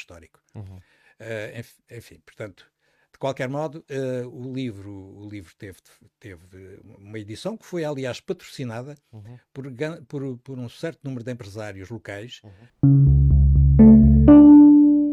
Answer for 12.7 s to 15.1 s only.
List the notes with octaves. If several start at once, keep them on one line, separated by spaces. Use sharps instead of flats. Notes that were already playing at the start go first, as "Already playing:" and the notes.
C#3
C#2
C#2
C#2
A3
C#2
D4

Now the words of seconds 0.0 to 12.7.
histórico. Uhum. enfim, portanto, qualquer modo, uh, o livro, o livro teve, teve uma edição que foi, aliás, patrocinada uhum. por, por, por, um certo número de empresários locais uhum.